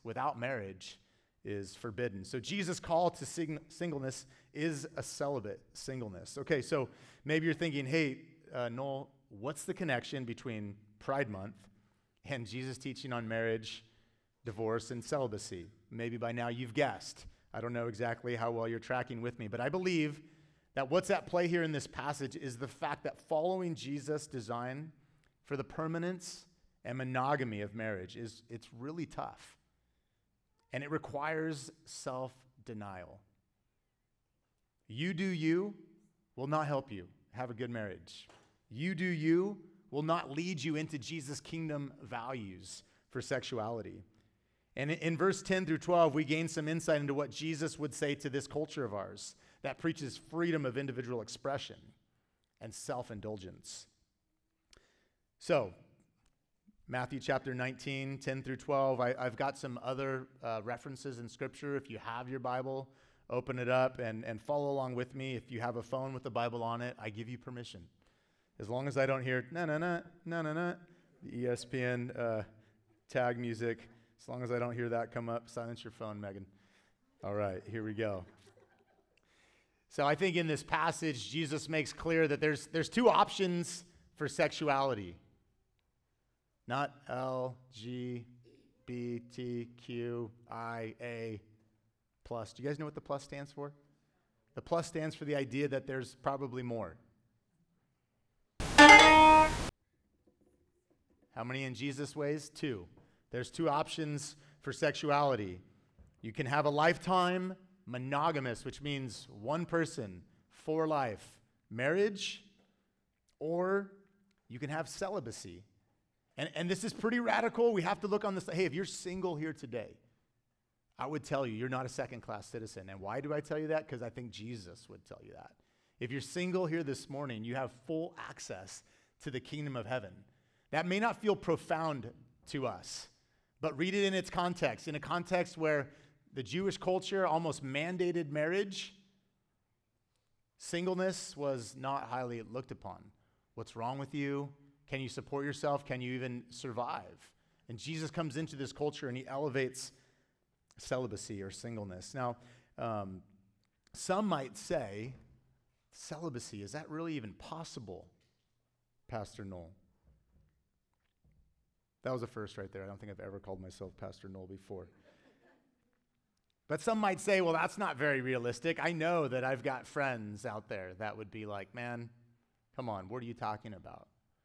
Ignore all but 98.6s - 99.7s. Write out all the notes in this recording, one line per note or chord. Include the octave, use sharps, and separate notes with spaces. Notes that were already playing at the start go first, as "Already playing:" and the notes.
D4
G#4
D#4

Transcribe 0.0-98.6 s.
without marriage is forbidden. So Jesus' call to sing- singleness is a celibate singleness. Okay, so maybe you're thinking, hey, uh, Noel, what's the connection between Pride Month and Jesus' teaching on marriage, divorce, and celibacy? Maybe by now you've guessed. I don't know exactly how well you're tracking with me, but I believe that what's at play here in this passage is the fact that following Jesus' design for the permanence and monogamy of marriage is it's really tough and it requires self denial. You do you will not help you have a good marriage. You do you will not lead you into Jesus' kingdom values for sexuality. And in verse 10 through 12, we gain some insight into what Jesus would say to this culture of ours that preaches freedom of individual expression and self indulgence. So, Matthew chapter 19, 10 through 12. I, have got some other uh, references in Scripture. If you have your Bible, open it up and, and follow along with me. If you have a phone with the Bible on it, I give you permission. As long as I don't hear na na na, na na na, the ESPN uh, tag music, as long as I don't hear that come up, silence your phone, Megan. All right, here we go. So I think in this passage, Jesus makes clear that there's, there's two options for sexuality not L, G, B, T, Q, I, A, plus. Do you guys know what the plus stands for? The plus stands for the idea that there's probably more.